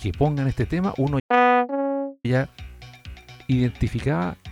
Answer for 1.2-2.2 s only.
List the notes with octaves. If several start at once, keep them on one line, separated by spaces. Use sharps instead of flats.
B3
C#4